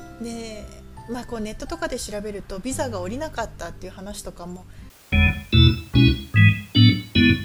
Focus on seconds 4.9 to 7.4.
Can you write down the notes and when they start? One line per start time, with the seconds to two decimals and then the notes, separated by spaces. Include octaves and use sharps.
5.12 F#1 E2 D3 G#3
5.53 E2 B2 A3 E4
5.94 C#2 B2 G#3 C#4 E4
6.34 G#2 E3 G#3
6.75 A2 F#3 B3 D4
7.15 F#2 D3 G#3 B3 E4